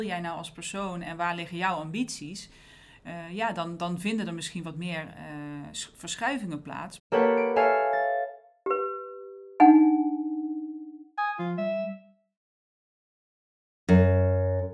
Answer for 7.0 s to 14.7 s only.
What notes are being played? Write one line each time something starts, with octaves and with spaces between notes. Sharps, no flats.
A#3 G4 A4 B4 C#5 F#5
D7
A4 C#5 E5 F5 G#5
A6
G4 B4
D4 D#4 F#5 G#5
G#5 D#6
F3 F4
G3 E5
F#2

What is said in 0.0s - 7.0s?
jij nou als persoon en waar liggen jouw ambities, uh, ja, dan, dan vinden er misschien wat meer uh, verschuivingen plaats.